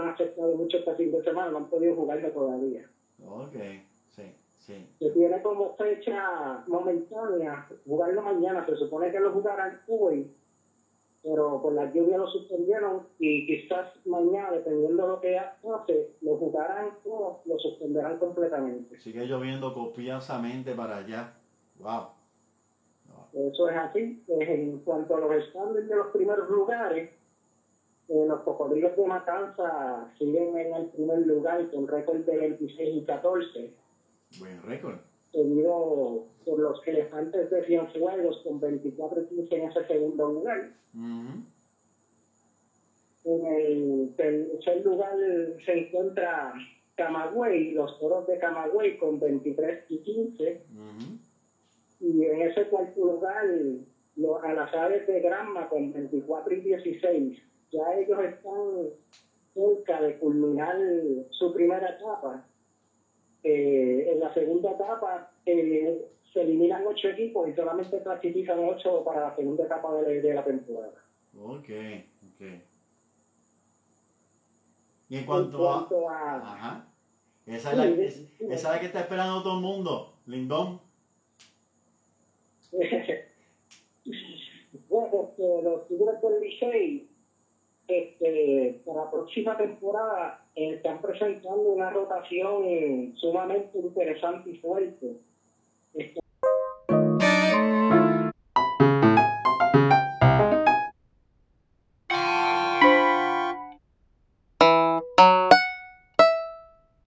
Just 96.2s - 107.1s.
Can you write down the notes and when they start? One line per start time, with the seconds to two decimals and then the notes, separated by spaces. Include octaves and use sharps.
96.43 C5 D#5
96.89 D#3 A3 F4 C#5 D#5
97.19 F#3 D4 D#4 D5
97.51 A3 C#5 C6 C#7
97.90 D#3 E4 F4
98.56 B5
98.80 C#3
99.02 A2
99.17 G#5
99.45 C6
99.60 F5
99.74 C#3
99.91 G5
100.21 C2
100.39 G#3
100.51 D#4
100.67 G#5
102.11 F4 F#5 G5 A5 C#6
102.81 D4 C5 B5
104.61 E3
105.18 F#3
105.51 F#5
106.19 E5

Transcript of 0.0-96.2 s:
han afectado mucho este fin de semana, no han podido jugarlo todavía. Ok, sí, sí. Se tiene como fecha momentánea jugarlo mañana, se supone que lo jugarán hoy, pero con las lluvias lo suspendieron y quizás mañana, dependiendo de lo que hace, lo jugarán o lo suspenderán completamente. Sigue lloviendo copiosamente para allá. Wow. Eso es así. En cuanto a los estándares de los primeros lugares, eh, los cocodrilos de Matanza siguen en el primer lugar con récord de 26 y 14. Buen récord. seguido por los elefantes de Cienfuegos con 24 y 15 en ese segundo lugar. En el tercer lugar se encuentra Camagüey, los toros de Camagüey con 23 y 15. Y en ese cuarto lugar, los alazares de Granma con 24 y 16. Ya ellos están cerca de culminar su primera etapa. Eh, en la segunda etapa eh, se eliminan ocho equipos y solamente clasifican ocho para la segunda etapa de, la temporada. Ok, ok. Y en cuanto, a, Ajá. Esa es, la, esa es la que está esperando todo el mundo, Lindón. bueno, este, los Tigres del Licey, este, para la próxima temporada, eh, están presentando una rotación sumamente interesante y fuerte. Está